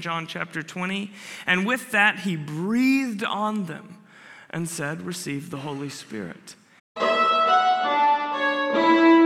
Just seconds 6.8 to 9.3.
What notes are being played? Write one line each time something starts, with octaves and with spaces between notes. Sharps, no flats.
E5
F#5
D4
C#5
E4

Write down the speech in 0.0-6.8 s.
John chapter 20, and with that, he breathed on them and said, Receive the Holy Spirit.